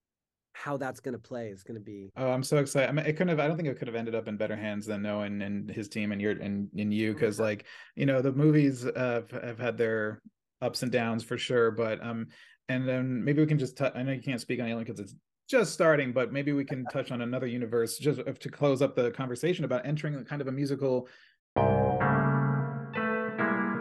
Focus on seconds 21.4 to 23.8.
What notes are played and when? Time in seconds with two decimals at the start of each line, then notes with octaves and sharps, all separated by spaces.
21.56 C2 G#2 G5
22.00 C#3 G3 A3 A#3
22.94 A3 B4 A5
23.39 G3 G#3 A#3 E4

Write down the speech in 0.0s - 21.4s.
how that's going to play is going to be oh i'm so excited. I mean it couldn't have i don't think it could have ended up in better hands than noah and, and his team and your and, and you because like you know the movies uh, have had their ups and downs for sure but um and then maybe we can just t- I know you can't speak on alien because it's just starting but maybe we can touch on another universe just to close up the conversation about entering kind of a musical